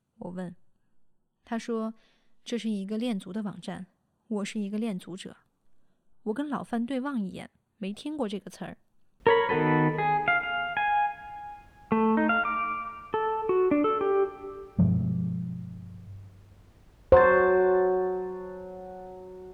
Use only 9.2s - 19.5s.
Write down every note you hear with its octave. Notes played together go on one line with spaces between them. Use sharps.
A#4 C#5 B5
D#3 B3 F#4 A4 B4
G#4
F5
F5
G#5
A3
D#4
F5
D6
A4
F#4
D4
A4
G4
G2 B2 F3 G#3
F#3 C5 A5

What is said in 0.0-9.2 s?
我问。他说：“这是一个恋足的网站，我是一个恋足者。”我跟老范对望一眼，没听过这个词儿。